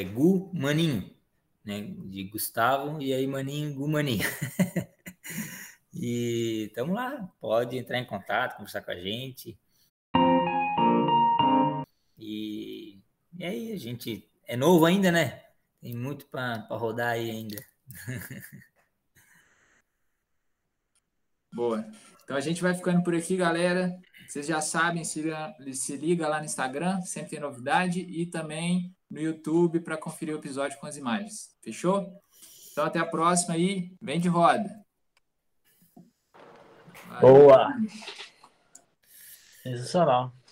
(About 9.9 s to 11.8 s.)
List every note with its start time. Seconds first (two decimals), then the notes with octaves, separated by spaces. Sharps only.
10.15 F3 C4 A#5
10.47 G#5
10.77 D3 F3 A#3 A#5
11.08 A#5
11.39 D3 G#3 C4 A#5